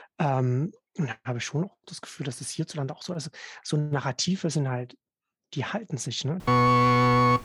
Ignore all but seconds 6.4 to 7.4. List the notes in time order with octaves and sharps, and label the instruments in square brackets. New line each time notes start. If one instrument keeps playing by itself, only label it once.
[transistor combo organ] B2 C#6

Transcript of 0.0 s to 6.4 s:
Ähm, und da habe ich schon auch das Gefühl, dass das hierzulande auch so ist. So Narrative sind halt die halten sich, ne?